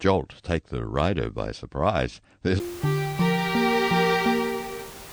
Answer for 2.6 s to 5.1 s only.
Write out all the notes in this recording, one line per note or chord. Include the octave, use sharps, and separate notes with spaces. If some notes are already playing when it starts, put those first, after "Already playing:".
Already playing: F4
D3 G4
F3 G4 A#4
A#3
F3
A#3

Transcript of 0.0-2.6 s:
jolt take the rider by surprise, there's